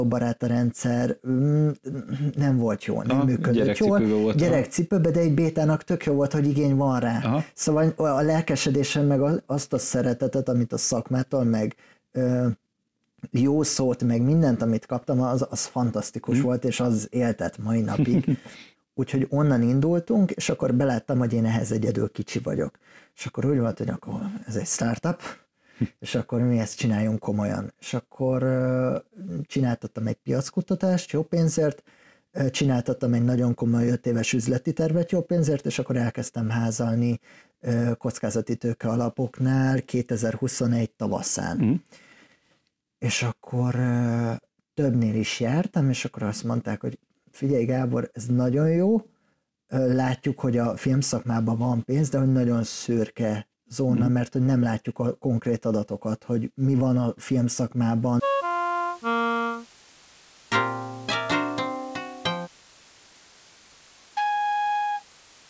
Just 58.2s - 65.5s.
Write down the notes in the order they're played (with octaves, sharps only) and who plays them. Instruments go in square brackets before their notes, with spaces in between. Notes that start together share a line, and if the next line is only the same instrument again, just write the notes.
[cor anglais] C#5
F4
A#3
[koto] A#2 C4 F4 G4 A#4
A#4 D5 E5 G#5
D4 F#4 A#4 C5
C4
F#4
F3 G5
[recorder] G#5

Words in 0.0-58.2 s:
barát a rendszer, nem volt jó, nem Aha, működött jól. Volt, gyerekcipőbe, de egy bétának tök jó volt, hogy igény van rá. Aha. Szóval a lelkesedésem meg azt a szeretetet, amit a szakmától, meg jó szót, meg mindent, amit kaptam, az, az fantasztikus mm. volt, és az éltet mai napig. Úgyhogy onnan indultunk, és akkor beláttam, hogy én ehhez egyedül kicsi vagyok. És akkor úgy volt, hogy akkor ez egy startup, és akkor mi ezt csináljunk komolyan. És akkor csináltattam egy piackutatást jó pénzért, csináltattam egy nagyon komoly öt éves üzleti tervet jó pénzért, és akkor elkezdtem házalni kockázati tőke alapoknál 2021 tavaszán. Mm. És akkor többnél is jártam, és akkor azt mondták, hogy figyelj Gábor, ez nagyon jó, látjuk, hogy a filmszakmában van pénz, de hogy nagyon szürke zóna, mm. mert hogy nem látjuk a konkrét adatokat, hogy mi van a filmszakmában,